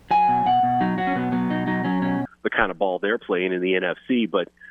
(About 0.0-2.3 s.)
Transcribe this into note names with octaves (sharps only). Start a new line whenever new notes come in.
F#3 G#5
B2
B2 F#5
B2
F#3 D#4
F#3 F#4
C#4
B2 B3
F#3 B3
B2 D#4
F#3 D#4
F#3 C#4
B2 C#4